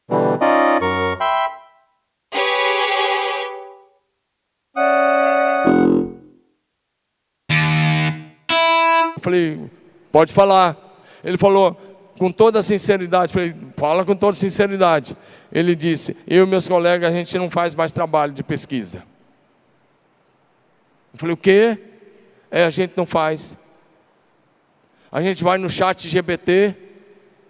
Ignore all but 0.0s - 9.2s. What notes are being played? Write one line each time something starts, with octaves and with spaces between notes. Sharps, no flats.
B2 D3 E3 G3
C#4 D#4 F4 D5 D#5
F#2 A#4 C#6
E5 G5 B5 C6
G4 G#4 B4 C#5
C#4 D5 E5 F#5 D#6
F1
D#2
E4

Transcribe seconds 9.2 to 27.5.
Eu falei: Pode falar. Ele falou com toda sinceridade. Falei: Fala com toda sinceridade. Ele disse: Eu e meus colegas, a gente não faz mais trabalho de pesquisa. Eu falei: O quê? É, a gente não faz. A gente vai no chat GPT